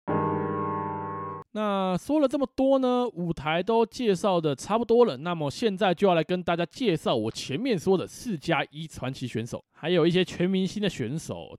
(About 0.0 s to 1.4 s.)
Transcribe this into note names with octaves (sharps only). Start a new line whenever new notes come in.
G2 D#3 G#3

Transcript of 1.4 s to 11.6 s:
那说了这么多呢，舞台都介绍的差不多了。那么现在就要来跟大家介绍我前面说的四加一传奇选手，还有一些全明星的选手。